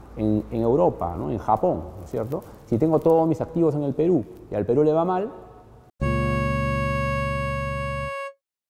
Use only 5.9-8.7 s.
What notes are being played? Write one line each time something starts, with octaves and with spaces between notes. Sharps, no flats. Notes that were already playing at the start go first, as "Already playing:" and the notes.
C#2 A#2 C#5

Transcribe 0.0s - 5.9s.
en, Europa, ¿no? en Japón, ¿no es cierto? Si tengo todos mis activos en el Perú y al Perú le va mal,